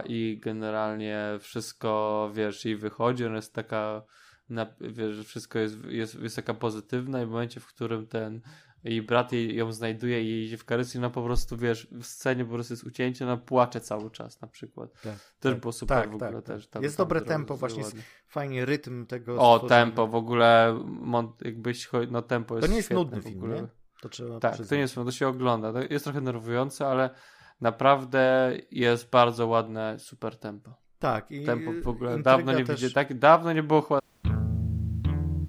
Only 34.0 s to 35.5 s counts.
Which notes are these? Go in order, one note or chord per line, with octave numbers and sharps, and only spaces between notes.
E2 A2 D#3
E2 D3